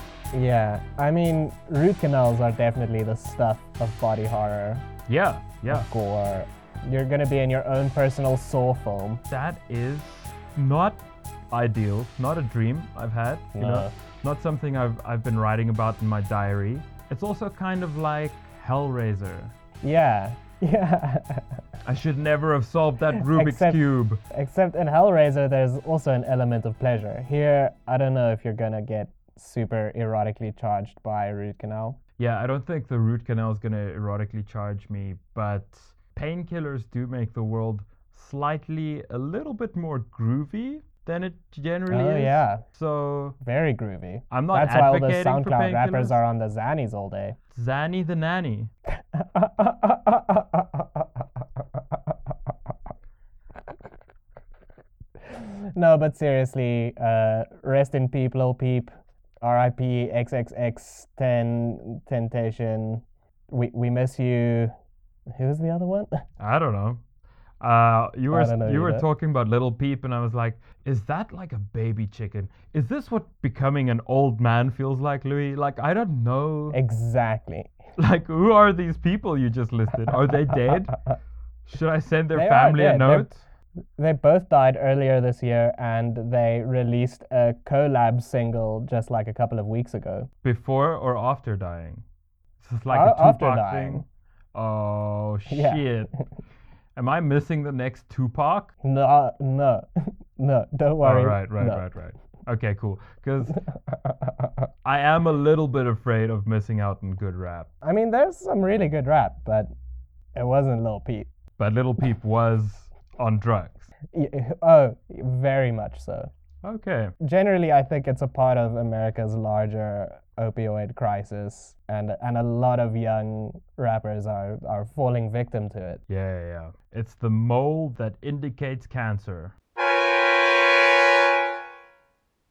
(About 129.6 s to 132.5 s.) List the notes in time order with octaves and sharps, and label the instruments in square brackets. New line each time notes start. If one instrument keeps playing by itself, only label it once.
[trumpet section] F4 A#4 B4 C#5 G5 G#5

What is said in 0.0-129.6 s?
Yeah, I mean, root canals are definitely the stuff of body horror, Yeah, yeah. gore. You're gonna be in your own personal saw film. That is not ideal, not a dream I've had, you know. Not something I've I've been writing about in my diary. It's also kind of like Hellraiser. Yeah, yeah. I should never have solved that Rubik's Except- cube. Except in Hellraiser, there's also an element of pleasure. Here, I don't know if you're gonna get super erotically charged by root canal. Yeah, I don't think the root canal is gonna erotically charge me, but painkillers do make the world slightly a little bit more groovy than it generally Oh is. yeah, So very groovy. I'm not That's why all the SoundCloud rappers are on the Zannies all day. Zanny the nanny. no, but seriously, uh, rest in peace, lil peep, R.I.P. XXX Ten Temptation. We we miss you. Who's the other one? I don't know. Uh, you were you were talking about little peep, and I was like, is that like a baby chicken? Is this what becoming an old man feels like, Louis? Like I don't know. exactly. Like who are these people you just listed? Are they dead? Should I send their They family a dead. They're- note? They both died earlier this year, and they released a collab single just like a couple of weeks ago. Before or after dying? This is like a Tupac after dying. thing. Oh Yeah. Am I missing the next Tupac? No, uh, no, no. Don't Oh, worry. right, right, no. right, right. Okay, cool. Because I am a little bit afraid of missing out on good rap. I mean, there's some really good rap, but it wasn't Lil Peep. But Little Peep was on drugs. Oh, very much so. Okay. Generally, I think it's a part of America's larger opioid crisis, and and a lot of young rappers are are falling victim to it. Yeah, yeah, yeah. It's the mole that indicates cancer.